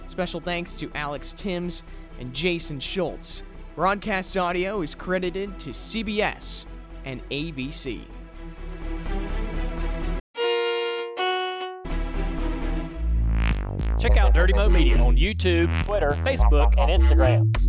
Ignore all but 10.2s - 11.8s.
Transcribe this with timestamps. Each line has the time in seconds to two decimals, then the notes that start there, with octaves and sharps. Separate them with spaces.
10.36 F4 A#4
11.17 F#4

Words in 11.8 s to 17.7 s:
Check out Dirty Mo Media on YouTube, Twitter, Facebook, and Instagram.